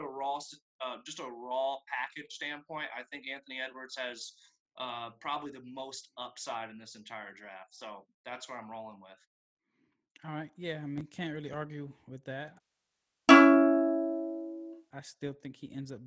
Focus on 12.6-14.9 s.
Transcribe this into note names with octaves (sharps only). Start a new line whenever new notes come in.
C#4 E4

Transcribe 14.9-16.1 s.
I still think he ends up